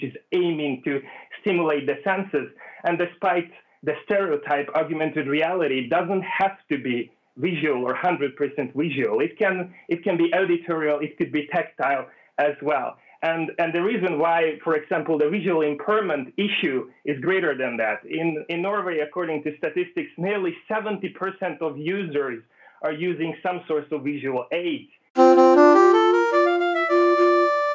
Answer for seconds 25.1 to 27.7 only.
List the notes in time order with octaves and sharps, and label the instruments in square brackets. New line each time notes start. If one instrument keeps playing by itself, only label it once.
[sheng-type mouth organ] C4 [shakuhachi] F4
[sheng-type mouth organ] C4
D4
G4
A4
A#4
[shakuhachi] F4 [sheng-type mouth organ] D5
[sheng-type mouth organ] F5
F5
E5
[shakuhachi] F4 [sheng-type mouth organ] D5
[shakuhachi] F4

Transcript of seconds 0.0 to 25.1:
is aiming to stimulate the senses. And despite the stereotype augmented reality doesn't have to be visual or 100% visual. It can it can be editorial, it could be tactile as well. And, and the reason why, for example, the visual impairment issue is greater than that. In, in Norway, according to statistics, nearly 70% of users are using some sort of visual aid,